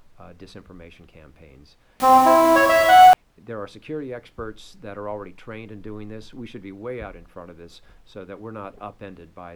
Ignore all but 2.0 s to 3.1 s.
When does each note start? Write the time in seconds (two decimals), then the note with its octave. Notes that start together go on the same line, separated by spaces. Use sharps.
2.02 C4
2.26 E4
2.56 C#5
2.69 E5
2.89 F#5